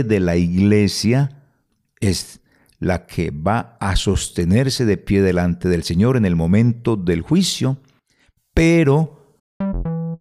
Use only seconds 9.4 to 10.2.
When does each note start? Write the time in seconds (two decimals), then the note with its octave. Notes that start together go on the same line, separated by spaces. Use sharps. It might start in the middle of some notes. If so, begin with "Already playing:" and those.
9.60 G3
9.73 F1
9.85 E3